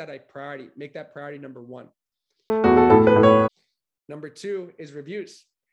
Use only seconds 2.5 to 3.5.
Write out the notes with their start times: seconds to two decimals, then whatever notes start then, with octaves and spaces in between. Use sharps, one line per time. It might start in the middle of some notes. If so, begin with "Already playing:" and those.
Already playing: A3
2.64 E2 F#4
2.77 A4
2.90 A2 A4
3.07 B4
3.16 A2
3.23 C#5